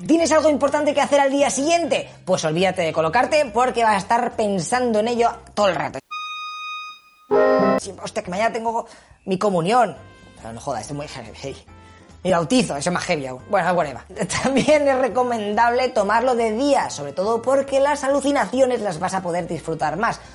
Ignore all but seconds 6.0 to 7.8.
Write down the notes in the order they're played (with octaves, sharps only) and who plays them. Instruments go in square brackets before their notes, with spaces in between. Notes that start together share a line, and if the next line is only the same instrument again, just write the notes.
[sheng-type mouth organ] D#6
[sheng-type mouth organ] C4 [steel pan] G#4 A#4 D#5
[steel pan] G3 E5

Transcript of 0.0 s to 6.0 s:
¿Tienes algo importante que hacer al día siguiente? Pues olvídate de colocarte porque vas a estar pensando en ello todo el rato.